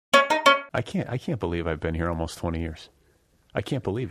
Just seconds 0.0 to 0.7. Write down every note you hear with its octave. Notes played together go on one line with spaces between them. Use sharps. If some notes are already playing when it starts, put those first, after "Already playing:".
C#4
D#4
C#4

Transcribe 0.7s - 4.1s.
I can't I can't believe I've been here almost 20 years. I can't believe